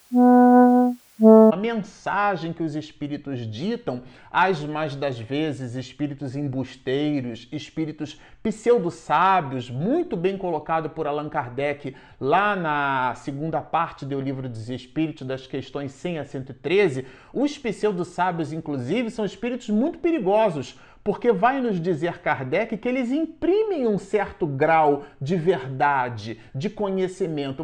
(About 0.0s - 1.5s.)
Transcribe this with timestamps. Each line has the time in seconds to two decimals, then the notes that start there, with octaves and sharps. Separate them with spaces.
0.12 B3
1.20 A3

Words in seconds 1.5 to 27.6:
A mensagem que os espíritos ditam, as mais das vezes espíritos embusteiros, espíritos pseudo-sábios, muito bem colocado por Allan Kardec lá na segunda parte do livro dos Espíritos, das questões 100 a 113, os pseudo-sábios, inclusive, são espíritos muito perigosos, porque vai nos dizer Kardec que eles imprimem um certo grau de verdade, de conhecimento,